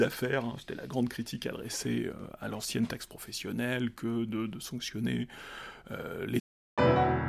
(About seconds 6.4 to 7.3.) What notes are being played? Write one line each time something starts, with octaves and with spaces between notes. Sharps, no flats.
E1 D2 C3 F#3 B4 D5
E4
F#4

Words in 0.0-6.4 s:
d'affaires, hein. c'était la grande critique adressée euh, à l'ancienne taxe professionnelle que de, sanctionner les